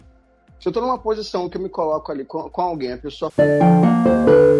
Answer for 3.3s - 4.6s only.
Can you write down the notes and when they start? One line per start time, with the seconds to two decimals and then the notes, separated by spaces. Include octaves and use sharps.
3.38 D3 D5
3.60 F3 G5
3.83 A#3 F#5
4.06 D#2 C5
4.27 D3 B4